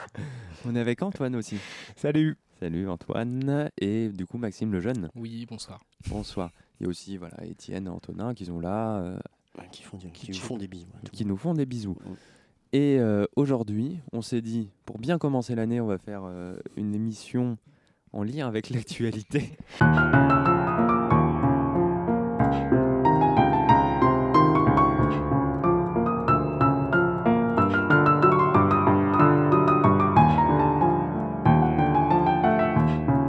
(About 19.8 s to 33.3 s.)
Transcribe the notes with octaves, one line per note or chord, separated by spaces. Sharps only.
D#2 F#6
F6
C#3 F#6
E6
F3 E6
D#6
A#3
D6
D#2 C#6
C#3
F3
A#3
C#2
C3
D#3 A#5
G#5
C#2 G5
A5
C#2 A#5
C3 C6
D#3 C6
C#6
C#2
C#6
D2
C#3
F3 D6
A#3
D#6
D2 E6
C#3 E6
F3 F6
A#3
G2 E6
F6
D3 F6
E6
F#3 E6
C#6
C6
G2 D6
D#6
G2
D#6
D3 E6
F#3 D#6
D#6
G2 C#6
D6
D#2 G#5
A#5
D3
A5
F3 G#5
A3
D#2 G5
F#5
D3 G5
G#5
F3 A5
G5
A3 F#5
E5
D#2
C#3